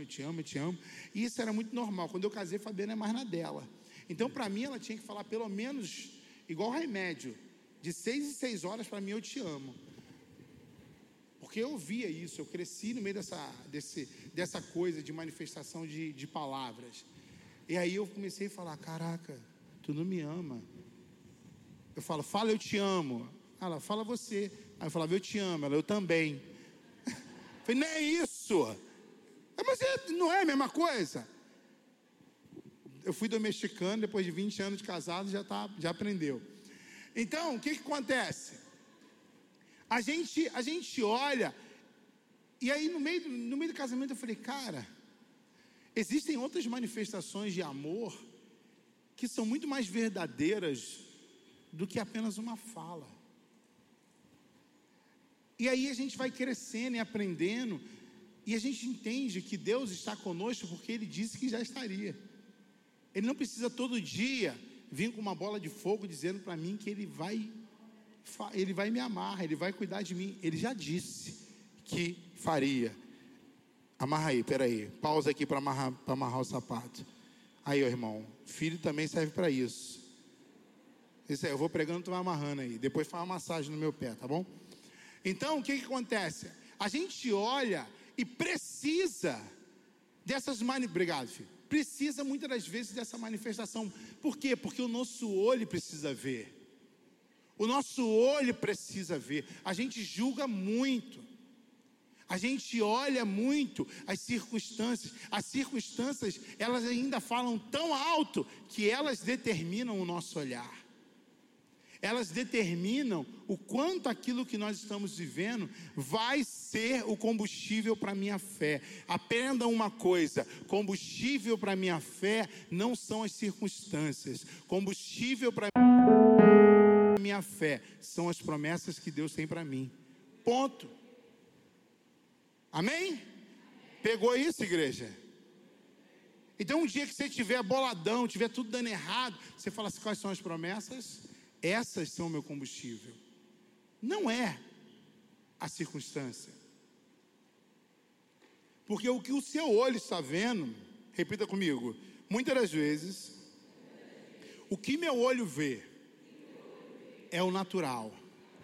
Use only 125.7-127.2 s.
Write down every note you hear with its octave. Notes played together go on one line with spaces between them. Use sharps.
B3
B3
A3
G#3